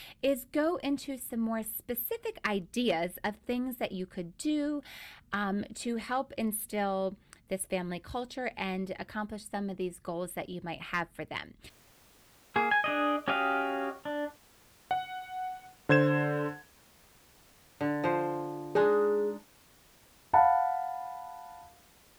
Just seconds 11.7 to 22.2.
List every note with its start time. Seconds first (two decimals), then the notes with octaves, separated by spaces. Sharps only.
12.56 A#3 G#4
12.71 G#5
12.84 D4 G#4 D#5
13.28 C#4 F#4 G4 D#5 F5
14.05 D4
14.91 F#5
15.89 D3 C5 G#6 E7
17.81 D3
18.04 F3 C5
18.75 G#3 D4 D#4 G#4
20.33 F5 F#5 A5 B5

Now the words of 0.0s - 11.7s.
is go into some more specific ideas of things that you could do um, to help instill this family culture and accomplish some of these goals that you might have for them.